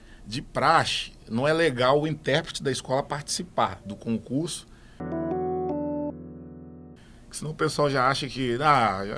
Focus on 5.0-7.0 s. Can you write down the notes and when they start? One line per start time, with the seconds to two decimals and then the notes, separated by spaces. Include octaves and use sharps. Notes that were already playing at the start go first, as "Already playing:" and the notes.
Already playing: E2 D3 F#3
5.12 E4
5.31 F#4
5.69 D4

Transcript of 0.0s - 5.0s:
de praxe, não é legal o intérprete da escola participar do concurso,